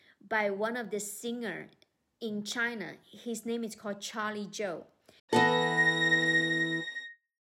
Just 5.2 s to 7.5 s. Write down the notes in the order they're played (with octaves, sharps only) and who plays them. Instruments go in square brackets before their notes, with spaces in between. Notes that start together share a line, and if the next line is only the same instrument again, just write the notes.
[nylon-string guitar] E3 B3 A4 [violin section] A#6